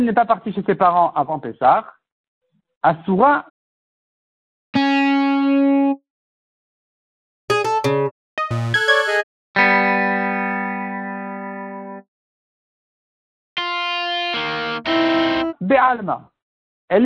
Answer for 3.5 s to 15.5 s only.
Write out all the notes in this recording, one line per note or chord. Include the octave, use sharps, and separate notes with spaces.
C#4
G#4
A4
C#3
D#5
A#2
A4 F#6 G#6
C#5 D5 G#6
G#4 D#5 G#5
G3 B3
F4
D#3 A#3
C4 D#4 E4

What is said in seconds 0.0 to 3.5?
n'est pas partie chez ses parents avant Pessah, Asura